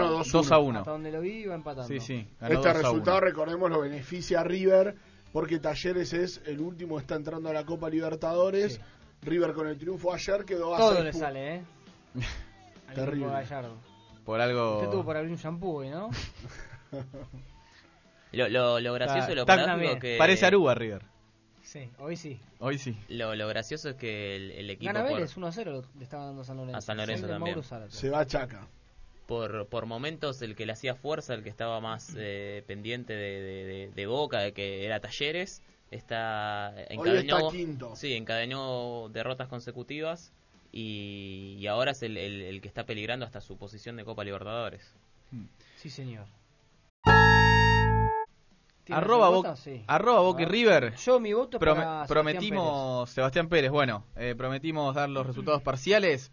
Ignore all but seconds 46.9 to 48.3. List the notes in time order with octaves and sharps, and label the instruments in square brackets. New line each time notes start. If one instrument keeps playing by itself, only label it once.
[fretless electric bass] A1 [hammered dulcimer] A4 G#5 [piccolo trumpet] A#5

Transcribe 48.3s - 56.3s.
¿Tiene Arroba, Bo-? Sí. arroba Boca y. River. Yo mi voto para Sebastián prometimos, Sebastián Pérez, bueno, eh, prometimos dar los resultados parciales.